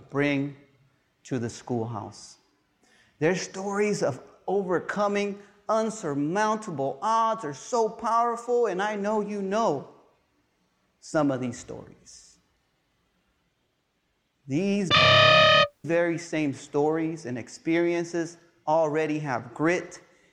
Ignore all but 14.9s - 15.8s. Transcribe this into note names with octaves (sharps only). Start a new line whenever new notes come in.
D5 D#5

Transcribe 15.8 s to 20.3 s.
very same stories and experiences already have grit,